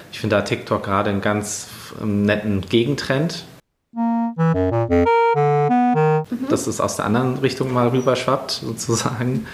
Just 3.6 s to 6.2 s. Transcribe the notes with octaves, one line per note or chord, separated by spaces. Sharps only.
A#3
E3
F#2
A#2
F2
A#4
D3
B3
D#3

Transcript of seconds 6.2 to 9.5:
mhm. dass es aus der anderen Richtung mal rüberschwappt, sozusagen.